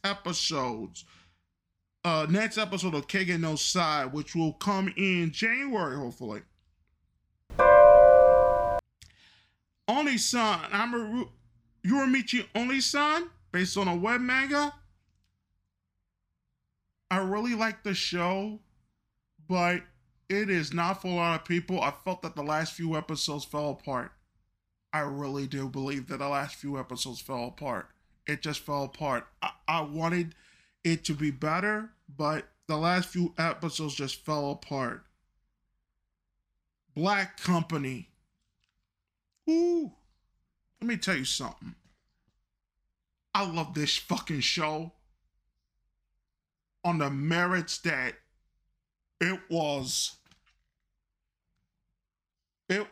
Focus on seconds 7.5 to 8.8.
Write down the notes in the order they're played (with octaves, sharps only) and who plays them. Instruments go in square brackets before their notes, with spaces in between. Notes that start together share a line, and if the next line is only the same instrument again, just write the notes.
[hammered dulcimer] F4 B4 C5 D5